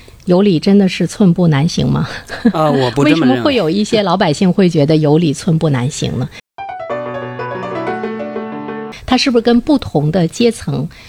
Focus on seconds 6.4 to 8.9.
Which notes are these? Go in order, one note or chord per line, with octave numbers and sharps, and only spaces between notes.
G5
F#5
E5
B2 D4 D5
B2
C#5
B2
B2 B4
F#3 C#5
D4 D5
B2 E4 E5
A3 F#4 F#5
A3
D4
A3
D3
A3